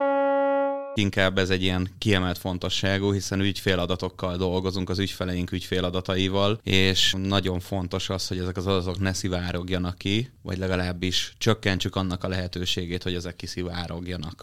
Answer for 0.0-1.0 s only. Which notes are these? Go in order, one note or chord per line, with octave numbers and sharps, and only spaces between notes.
C#4